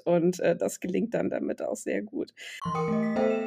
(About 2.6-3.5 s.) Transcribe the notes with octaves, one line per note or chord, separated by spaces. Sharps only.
E3 C6 C#6
A#4 G5 D#6 C#7
A3 D#5
B6
B3 A4 C5 E5 G5
E7